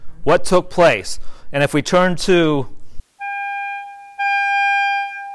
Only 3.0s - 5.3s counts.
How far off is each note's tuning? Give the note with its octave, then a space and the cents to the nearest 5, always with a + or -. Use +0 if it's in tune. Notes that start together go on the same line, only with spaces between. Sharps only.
G5 +40
G5 +35